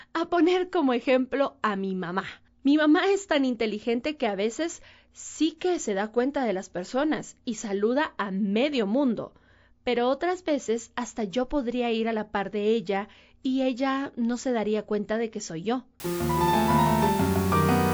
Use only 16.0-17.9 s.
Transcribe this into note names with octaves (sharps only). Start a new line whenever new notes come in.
F3
D#2
B5
F3 A5
A5
A3 G#5
D#2 B5
A#5
A3
G3 A5
F#2
F#2
D#3 D6
B3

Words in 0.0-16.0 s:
a poner como ejemplo a mi mamá. Mi mamá es tan inteligente que a veces sí que se da cuenta de las personas y saluda a medio mundo, pero otras veces hasta yo podría ir a la par de ella y ella no se daría cuenta de que soy yo.